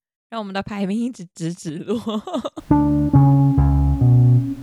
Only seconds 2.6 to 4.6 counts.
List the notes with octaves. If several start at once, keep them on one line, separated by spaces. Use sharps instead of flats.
D2 D4
C#3 C#4
C#2
B2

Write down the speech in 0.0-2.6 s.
让我们的排名一直直直落。